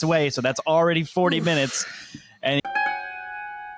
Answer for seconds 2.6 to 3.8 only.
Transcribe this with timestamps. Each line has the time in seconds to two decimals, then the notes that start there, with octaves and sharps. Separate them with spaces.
2.65 G5
2.75 G#5
2.86 F#5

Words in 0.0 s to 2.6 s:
away. So that's already 40 minutes. And